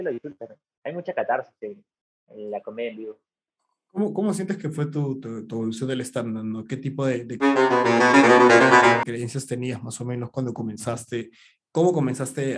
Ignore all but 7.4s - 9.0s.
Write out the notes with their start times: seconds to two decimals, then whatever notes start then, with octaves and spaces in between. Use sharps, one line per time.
7.42 C#3
7.56 C3
7.70 B2
7.85 A#2
7.99 B2
8.13 C#3
8.23 A#2
8.28 B2
8.39 B2
8.49 A#2
8.60 C3
8.71 B2
8.82 A#2